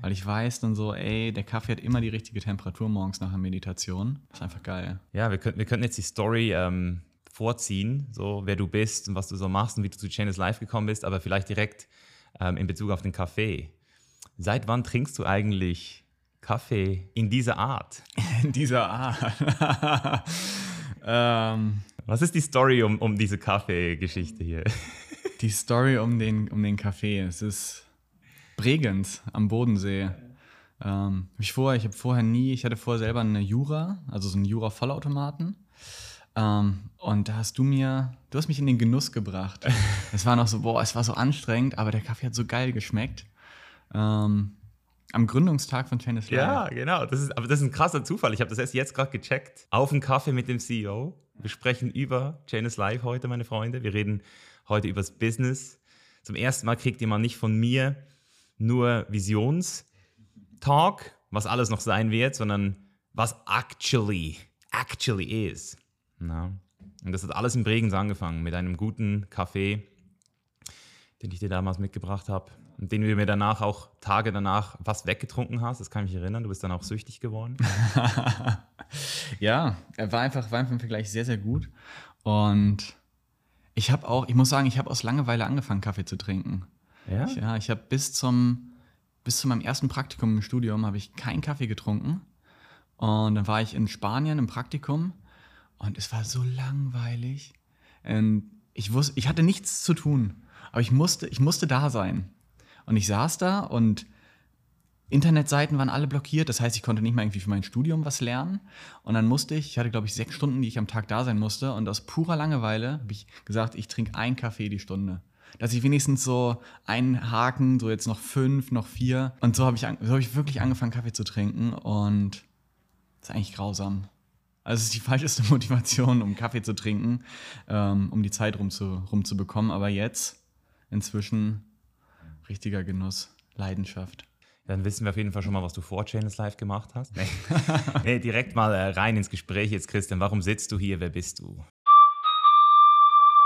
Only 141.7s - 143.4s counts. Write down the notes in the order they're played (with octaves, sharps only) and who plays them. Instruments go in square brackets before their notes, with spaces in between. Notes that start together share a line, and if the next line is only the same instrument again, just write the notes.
[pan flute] D6
D#6
D6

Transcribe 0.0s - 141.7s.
Weil ich weiß dann so, ey, der Kaffee hat immer die richtige Temperatur morgens nach der Meditation. Das ist einfach geil. Ja, wir könnten, wir könnten jetzt die Story ähm, vorziehen, so wer du bist und was du so machst und wie du zu Channels Live gekommen bist, aber vielleicht direkt ähm, in Bezug auf den Kaffee. Seit wann trinkst du eigentlich Kaffee in dieser Art? In dieser Art. ähm, was ist die Story um, um diese Kaffeegeschichte hier? Die Story um den, um den Kaffee. Es ist Bregenz am Bodensee. Ähm, ich vorher, ich habe vorher nie, ich hatte vorher selber eine Jura, also so einen Jura-Vollautomaten. Ähm, und da hast du mir, du hast mich in den Genuss gebracht. es war noch so, boah, es war so anstrengend, aber der Kaffee hat so geil geschmeckt. Ähm, am Gründungstag von Chainless Live. Ja, genau. Das ist, aber das ist ein krasser Zufall. Ich habe das erst jetzt gerade gecheckt. Auf einen Kaffee mit dem CEO. Wir sprechen über Chainless Live heute, meine Freunde. Wir reden heute über das Business. Zum ersten Mal kriegt ihr mal nicht von mir nur Visionstalk, was alles noch sein wird, sondern was actually, actually is. Na? Und das hat alles in Bregenz angefangen mit einem guten Kaffee, den ich dir damals mitgebracht habe und den du mir danach auch Tage danach was weggetrunken hast. Das kann ich mich erinnern. Du bist dann auch süchtig geworden. ja, war einfach, war einfach im Vergleich sehr, sehr gut. Und ich habe auch, ich muss sagen, ich habe aus Langeweile angefangen, Kaffee zu trinken. Ja? Ich, ja, ich habe bis zum, bis zu meinem ersten Praktikum im Studium habe ich keinen Kaffee getrunken. Und dann war ich in Spanien im Praktikum und es war so langweilig. Und ich wusste, ich hatte nichts zu tun, aber ich musste, ich musste da sein. Und ich saß da und Internetseiten waren alle blockiert, das heißt, ich konnte nicht mal irgendwie für mein Studium was lernen. Und dann musste ich, ich hatte glaube ich sechs Stunden, die ich am Tag da sein musste. Und aus purer Langeweile habe ich gesagt, ich trinke einen Kaffee die Stunde. Dass ich wenigstens so einen Haken, so jetzt noch fünf, noch vier. Und so habe ich, so hab ich wirklich angefangen, Kaffee zu trinken. Und das ist eigentlich grausam. Also es ist die falscheste Motivation, um Kaffee zu trinken, ähm, um die Zeit rumzu, rumzubekommen. Aber jetzt, inzwischen, richtiger Genuss, Leidenschaft. Dann wissen wir auf jeden Fall schon mal, was du vor Chainless Live gemacht hast. Nee, nee direkt mal äh, rein ins Gespräch jetzt, Christian. Warum sitzt du hier? Wer bist du?